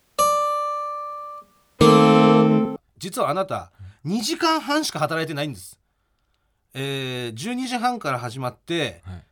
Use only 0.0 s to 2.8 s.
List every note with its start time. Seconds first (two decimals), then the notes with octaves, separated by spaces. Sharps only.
0.19 D5
1.81 D#3 A3 A#3 C4 A4